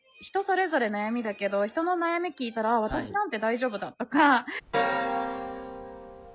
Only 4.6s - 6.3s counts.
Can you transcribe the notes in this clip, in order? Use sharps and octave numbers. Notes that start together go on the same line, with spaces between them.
G3 A#3 C4 C#5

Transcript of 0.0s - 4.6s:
人それぞれ悩みだけど、人の悩み聞いたら、あ私なんて大丈夫だとか、